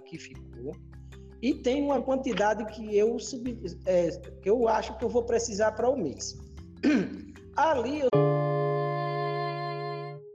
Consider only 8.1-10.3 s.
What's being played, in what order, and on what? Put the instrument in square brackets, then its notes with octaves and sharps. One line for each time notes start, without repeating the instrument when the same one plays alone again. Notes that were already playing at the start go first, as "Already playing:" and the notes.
[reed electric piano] D3 D5 [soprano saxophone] F4 [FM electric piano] G#4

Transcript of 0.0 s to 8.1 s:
que ficou, e tem uma quantidade que eu, sub, é, que eu acho que eu vou precisar para o mês. Ali eu